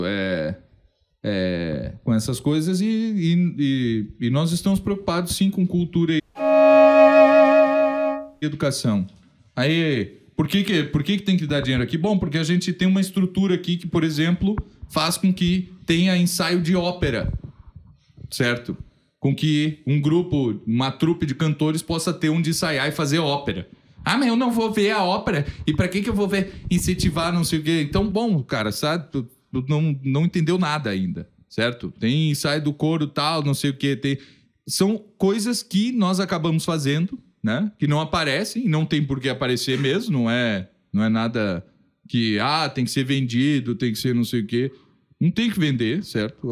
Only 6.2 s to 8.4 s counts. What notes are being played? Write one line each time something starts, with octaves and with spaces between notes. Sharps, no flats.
C#4 D#5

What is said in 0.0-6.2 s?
É, é, com essas coisas e, e, e- e nós estamos preocupados sim com cultura e